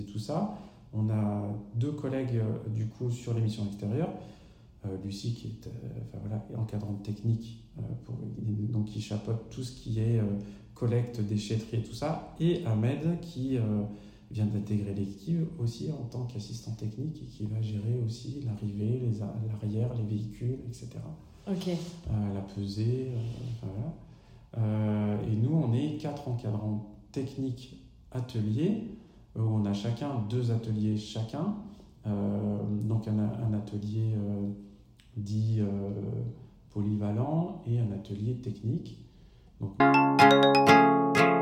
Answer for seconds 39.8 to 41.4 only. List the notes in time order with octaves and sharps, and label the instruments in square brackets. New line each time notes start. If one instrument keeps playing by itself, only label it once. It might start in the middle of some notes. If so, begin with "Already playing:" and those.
Already playing: [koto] C#3 G#3 C#4 F4
[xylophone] A5
[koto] C#3 G#3 C#4 F4 [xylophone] G#5
[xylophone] C#5
C#5
G#5
[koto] F3 A3 C#4 G#4
F3 A3 C#4 G#4